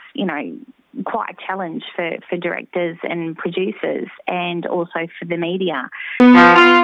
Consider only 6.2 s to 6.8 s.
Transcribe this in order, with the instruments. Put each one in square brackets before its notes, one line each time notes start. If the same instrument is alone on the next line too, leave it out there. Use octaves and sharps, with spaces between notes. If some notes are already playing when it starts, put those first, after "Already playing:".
Already playing: [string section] B3
[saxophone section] F3
F4